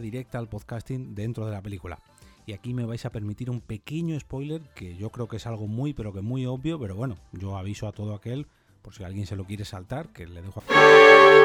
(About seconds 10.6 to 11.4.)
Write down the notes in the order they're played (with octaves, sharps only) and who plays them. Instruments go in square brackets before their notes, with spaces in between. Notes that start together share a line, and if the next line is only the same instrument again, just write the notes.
[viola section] D3 G4 A4 C#5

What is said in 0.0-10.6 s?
directa al podcasting dentro de la película. Y aquí me vais a permitir un pequeño spoiler que yo creo que es algo muy pero que muy obvio, pero bueno, yo aviso a todo aquel por si alguien se lo quiere saltar, que le dejo